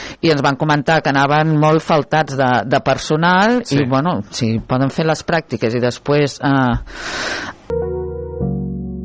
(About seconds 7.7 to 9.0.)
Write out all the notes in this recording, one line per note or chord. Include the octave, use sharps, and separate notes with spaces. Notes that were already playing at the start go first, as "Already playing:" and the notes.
Already playing: D#2 C#3 E3 A#4 B4
F#4
C#2 C#3 F#3 A#3